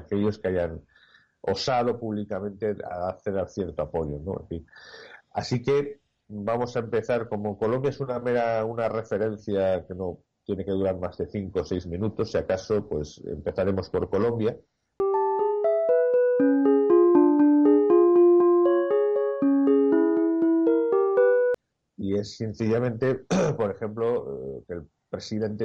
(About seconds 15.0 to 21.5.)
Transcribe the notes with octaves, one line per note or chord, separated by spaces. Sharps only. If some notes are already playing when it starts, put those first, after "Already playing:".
Already playing: G4
A5
G#4
E5
B4
B4
C#4
G#4
F4
D4
D4
G#4
F4
F4
F4
C#5
G#4
C#5
C#4
G#4
E4
E4
E4
A#4
G4
B4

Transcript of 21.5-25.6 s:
y es sencillamente, por ejemplo, eh, que el presidente